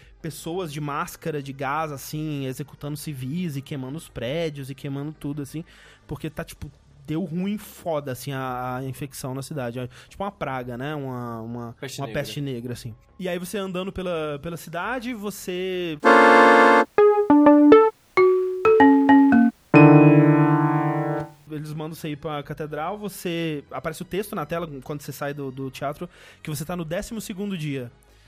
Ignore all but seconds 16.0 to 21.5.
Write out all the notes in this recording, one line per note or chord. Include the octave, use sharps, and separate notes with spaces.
A#3 C#4 D4 F4 A4 C5
G#4
D4
D4
A4
F#4
A4
C#4
C#4
A#3
D3 D#3 E4 D#7